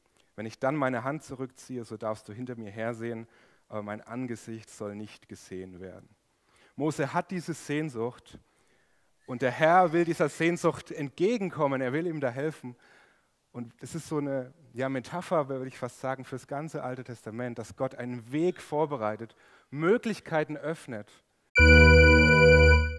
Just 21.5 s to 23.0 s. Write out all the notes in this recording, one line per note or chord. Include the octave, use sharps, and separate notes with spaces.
D#2 B4 F#6 D7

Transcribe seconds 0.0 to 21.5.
Wenn ich dann meine Hand zurückziehe, so darfst du hinter mir hersehen, aber mein Angesicht soll nicht gesehen werden. Mose hat diese Sehnsucht und der Herr will dieser Sehnsucht entgegenkommen, er will ihm da helfen. Und das ist so eine ja, Metapher, würde ich fast sagen, für das ganze Alte Testament, dass Gott einen Weg vorbereitet, Möglichkeiten öffnet